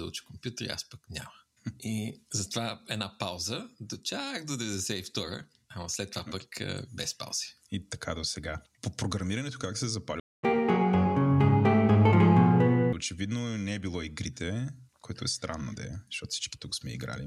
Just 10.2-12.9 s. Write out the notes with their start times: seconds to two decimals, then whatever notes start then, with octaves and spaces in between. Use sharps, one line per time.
10.45 A#3 G4
10.69 F#3 G#4
10.93 F#2 G#4
11.16 C#3
11.40 G#2 G#4
11.65 A3 G4
11.89 G#2 G#4
12.05 A4
12.13 F3
12.20 G#4
12.36 B2
12.60 B3